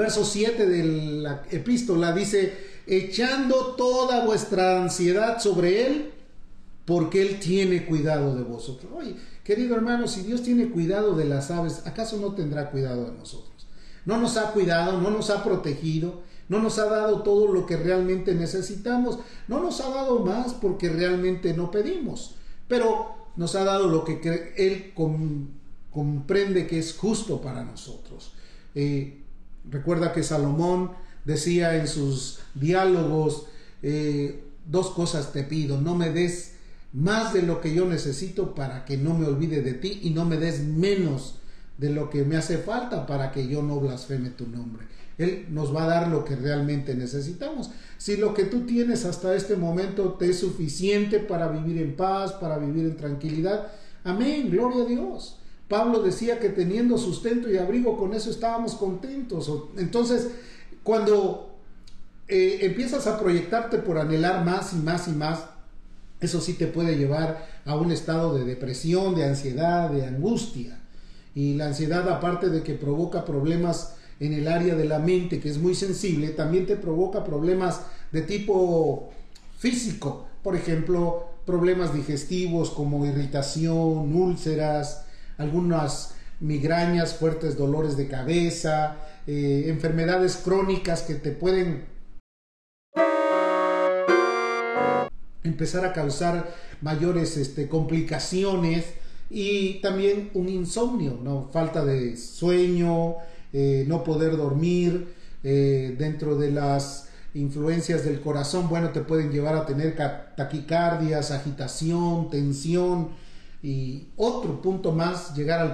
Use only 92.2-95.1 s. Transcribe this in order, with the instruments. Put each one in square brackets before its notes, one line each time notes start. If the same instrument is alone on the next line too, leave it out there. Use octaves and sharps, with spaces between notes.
[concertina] D#4 [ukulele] E4 G4 E5 [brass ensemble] C#5
[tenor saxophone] F#3
[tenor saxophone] A#3 [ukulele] F4 F#4 C5 [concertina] D6
[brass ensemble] G1 D2 C#5 [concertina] B3